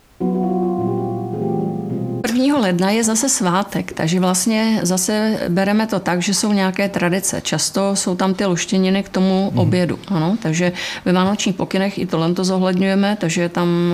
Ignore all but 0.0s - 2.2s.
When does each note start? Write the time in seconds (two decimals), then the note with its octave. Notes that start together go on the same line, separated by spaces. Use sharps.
0.20 F#3 B3 E4 F#4
0.35 F#4
0.43 F4
0.50 F#4
0.63 F4
0.77 A#2 G3 C4 E4 F#4
0.88 G4
0.98 F#4
1.33 E3 A3 C4 F4 G#4
1.42 G4
1.50 F#4
1.58 G3 G4
1.90 B2 G3 G#3 C4 F4 G#4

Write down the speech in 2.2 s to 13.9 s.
1. ledna je zase svátek, takže vlastně zase bereme to tak, že jsou nějaké tradice. Často jsou tam ty luštěniny k tomu mm. obědu. Ano? Takže ve vánočních pokynech i tohle to zohledňujeme, takže je tam